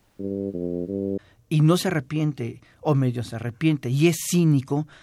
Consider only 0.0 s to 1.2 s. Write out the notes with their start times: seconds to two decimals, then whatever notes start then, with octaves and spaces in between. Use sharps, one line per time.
0.19 G2
0.53 F2
0.88 G2